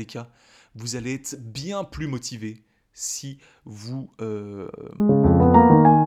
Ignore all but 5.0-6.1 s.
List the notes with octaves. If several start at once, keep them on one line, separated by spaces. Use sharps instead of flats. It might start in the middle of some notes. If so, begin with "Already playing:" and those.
Already playing: G#3
C#3
F2
B3
A#3 A#5
D#3
G#5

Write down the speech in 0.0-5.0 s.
des cas, vous allez être bien plus motivé si vous, euh,